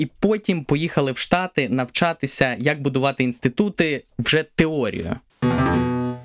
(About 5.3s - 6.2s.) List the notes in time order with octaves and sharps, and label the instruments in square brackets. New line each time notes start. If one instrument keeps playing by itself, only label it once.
[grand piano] B2
E2
C3
F2
B2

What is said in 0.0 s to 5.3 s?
і потім поїхали в Штати навчатися, як будувати інститути вже теорію.